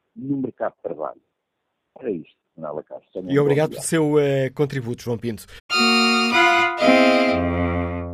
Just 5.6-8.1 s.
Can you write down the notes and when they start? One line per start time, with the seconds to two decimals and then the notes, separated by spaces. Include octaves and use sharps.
5.70 A#3 F#4 D#6 F6
6.32 F4 F5 F#5 B5 D#6
6.78 B3 C4 E4 G#4 D#5 F5
7.32 F2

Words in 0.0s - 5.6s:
no mercado de trabalho. Isto. E obrigado pelo seu uh, contributo, João Pinto.